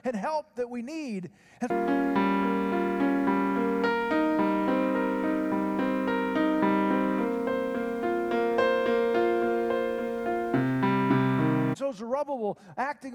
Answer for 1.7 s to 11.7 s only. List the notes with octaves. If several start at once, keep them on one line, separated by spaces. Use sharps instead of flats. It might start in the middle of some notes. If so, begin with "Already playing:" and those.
Already playing: G3 A#3 C#4 F4
C#4
G3
A#3
F4
C#4
G3
A#3
A#4
D#4
G3
C4
A#4
D#4
G3
C4
A#4
D#4
G3
C4
A#3
C5
A#3
F4
A#3
C5
A#3
F4
A#3
C5
A#3
F4
C3
G3
C3
D#3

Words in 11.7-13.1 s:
so Zerubbabel, acting